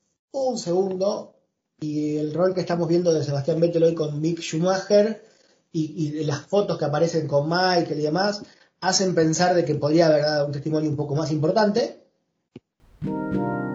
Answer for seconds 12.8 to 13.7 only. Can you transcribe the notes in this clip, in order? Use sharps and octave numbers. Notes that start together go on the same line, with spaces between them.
D#3 G3 C4 D#4 A#4
C3 G3 D4 F4 A#4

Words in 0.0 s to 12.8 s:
un segundo y el rol que estamos viendo de Sebastián Vettel hoy con Mick Schumacher y, y las fotos que aparecen con Michael y demás hacen pensar de que podría haber dado un testimonio un poco más importante.